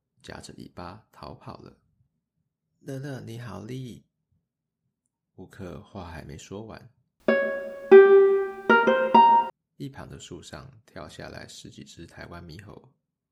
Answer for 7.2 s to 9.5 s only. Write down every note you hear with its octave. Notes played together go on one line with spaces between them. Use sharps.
C#5
G4
A#4
C5
A#5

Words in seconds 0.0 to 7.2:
夹着尾巴逃跑了。乐乐，你好厉！乌克话还没说完，